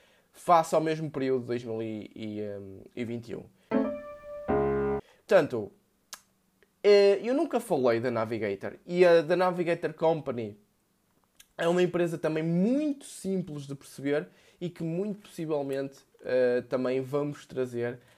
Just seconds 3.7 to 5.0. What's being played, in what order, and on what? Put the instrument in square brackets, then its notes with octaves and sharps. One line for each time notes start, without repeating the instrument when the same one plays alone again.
[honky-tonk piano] A3 C4 C#4
D5
[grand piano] C#2 G#3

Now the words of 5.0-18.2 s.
Portanto, eh, eu nunca falei da Navigator e a da Navigator Company é uma empresa também muito simples de perceber e que muito possivelmente uh, também vamos trazer